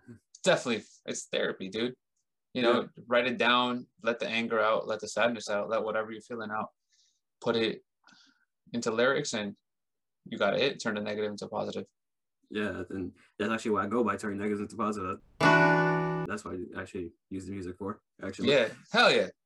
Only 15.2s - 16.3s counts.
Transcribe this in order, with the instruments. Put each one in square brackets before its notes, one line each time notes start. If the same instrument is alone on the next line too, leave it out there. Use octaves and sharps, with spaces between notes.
[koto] E3 D4 F#4